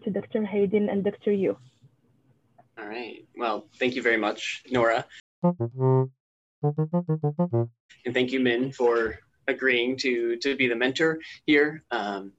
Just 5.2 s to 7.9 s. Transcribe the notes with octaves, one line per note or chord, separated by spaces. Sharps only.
F3
A#2
C3
D3
D#3
F3
D#3
D3
F3
A#2